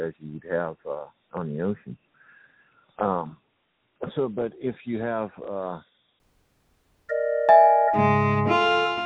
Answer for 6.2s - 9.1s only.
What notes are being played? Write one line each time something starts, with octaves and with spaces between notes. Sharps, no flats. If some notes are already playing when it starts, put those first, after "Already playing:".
A#4 D5 D#5
E5 G#5
G#2 C#3 G#3
F4 A4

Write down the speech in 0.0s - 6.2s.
as you'd have uh, on the ocean. Um, so, but if you have uh,